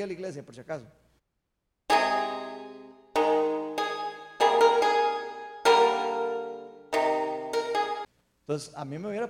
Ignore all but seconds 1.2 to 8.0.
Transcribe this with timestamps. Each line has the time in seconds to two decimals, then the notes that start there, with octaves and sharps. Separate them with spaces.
1.90 C3 D#3 G#3 G#4
3.16 D#3 G#3
3.78 G#4
4.40 C3 G3 A#3 G#4
4.61 A#4
4.82 G#4
5.65 D3 G3 A#3 A#4
6.93 C3 D#3
7.53 A#4
7.75 G#4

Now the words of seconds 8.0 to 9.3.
Entonces, a mí me hubiera